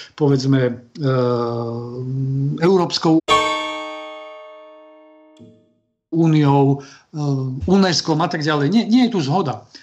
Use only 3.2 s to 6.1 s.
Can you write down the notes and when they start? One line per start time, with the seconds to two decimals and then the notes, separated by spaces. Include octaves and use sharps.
3.28 D#4 A4 G5 C#6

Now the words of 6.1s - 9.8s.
úniou, UNESCO a tak ďalej. Nie, nie je tu zhoda.